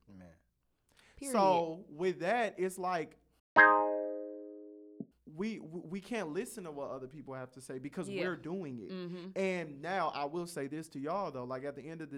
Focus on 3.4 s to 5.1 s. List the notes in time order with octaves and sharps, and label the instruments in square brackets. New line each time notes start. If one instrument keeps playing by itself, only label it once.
[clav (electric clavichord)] D#4 G#4 C5